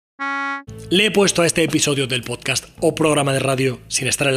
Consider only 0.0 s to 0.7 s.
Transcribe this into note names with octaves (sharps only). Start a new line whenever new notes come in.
C#4